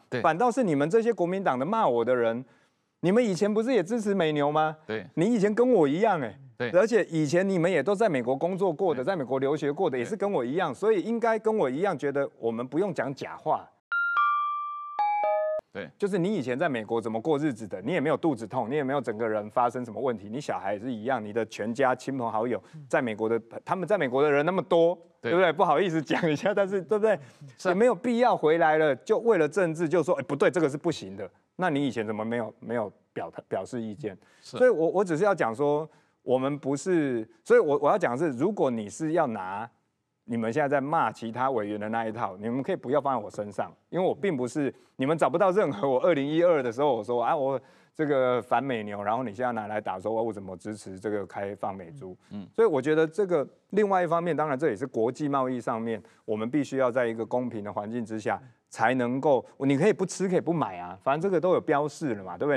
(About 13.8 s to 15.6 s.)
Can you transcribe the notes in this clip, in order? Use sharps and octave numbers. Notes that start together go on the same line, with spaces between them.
F6
D6
G#5
D#5